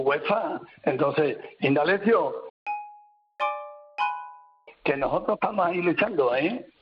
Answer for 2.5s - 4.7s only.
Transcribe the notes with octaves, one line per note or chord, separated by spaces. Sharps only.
G#5
D5 G#5 C6 D6 D7
G#5 B5 C6 F#6 D#7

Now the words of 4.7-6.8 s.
que nosotros estamos ahí luchando, ¿eh?